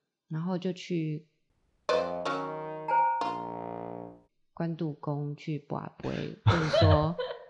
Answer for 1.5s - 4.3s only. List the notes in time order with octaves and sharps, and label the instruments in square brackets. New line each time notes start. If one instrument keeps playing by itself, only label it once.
[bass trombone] F2 [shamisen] B4 C5 D5 [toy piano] D#5 D#6
[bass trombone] D#3 [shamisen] F#3 C#4
[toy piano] C5 G#5 A#5
[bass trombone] A#1 [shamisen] F4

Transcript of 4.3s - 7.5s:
关渡宫去卜龟，问说